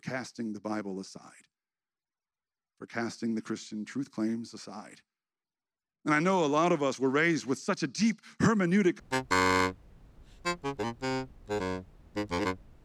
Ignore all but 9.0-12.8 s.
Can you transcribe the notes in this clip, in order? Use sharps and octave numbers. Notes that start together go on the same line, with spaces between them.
C3
F#2
F3
C#3
G#2
A#2
C3
G#2
F#2
G#2
F2
G#2
F#2